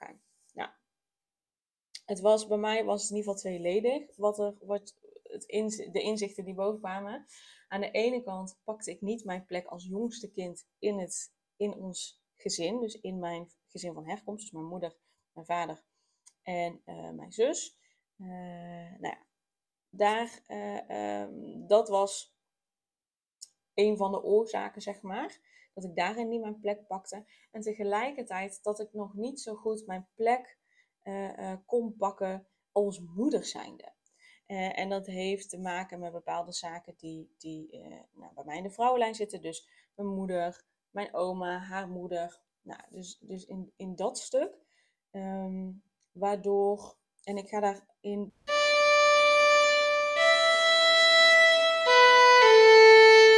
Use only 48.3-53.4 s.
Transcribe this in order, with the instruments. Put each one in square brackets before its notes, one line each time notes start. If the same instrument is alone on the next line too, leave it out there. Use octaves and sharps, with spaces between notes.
[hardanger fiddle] D5
E5
B4
A4